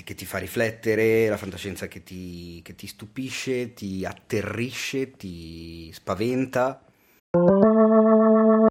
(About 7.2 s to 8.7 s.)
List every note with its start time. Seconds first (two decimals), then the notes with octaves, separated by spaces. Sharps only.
7.34 F3
7.48 G3
7.63 A3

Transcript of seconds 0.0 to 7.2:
che ti, fa riflettere, la fantascienza che ti, che ti stupisce, ti atterrisce, ti spaventa,